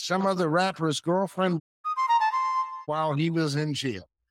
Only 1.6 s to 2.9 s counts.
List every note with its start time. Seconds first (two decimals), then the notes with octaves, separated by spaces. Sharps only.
1.85 D#6
1.96 C6
2.08 A#5
2.20 A5
2.32 C6